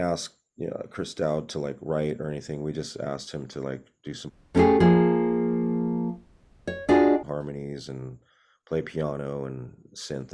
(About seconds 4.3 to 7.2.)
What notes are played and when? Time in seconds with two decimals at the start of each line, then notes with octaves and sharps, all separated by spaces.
4.55 A3 C#4 D4 G4 G#4
4.80 F3 A#3 G#4
6.67 C#5
6.89 D4 F4 F#4 G#4 D5 D#5